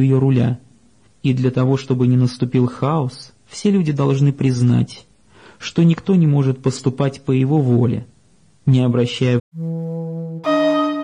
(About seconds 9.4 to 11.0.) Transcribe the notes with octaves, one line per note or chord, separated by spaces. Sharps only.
E3
D4 D#5